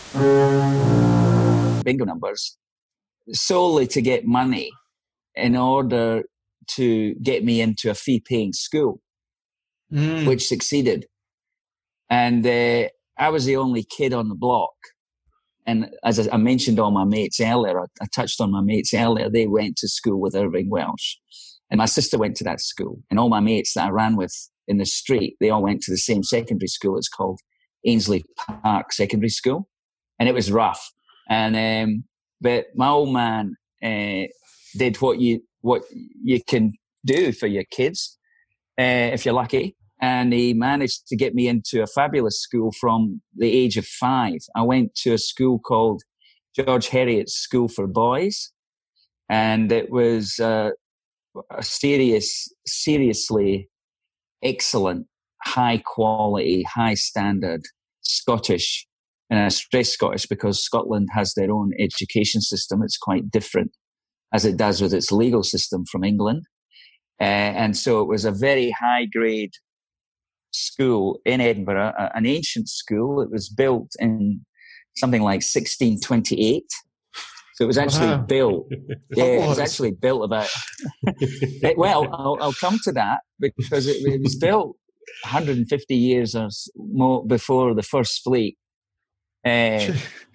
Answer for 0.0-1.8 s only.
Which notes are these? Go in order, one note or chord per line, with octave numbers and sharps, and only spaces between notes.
C#3
A#1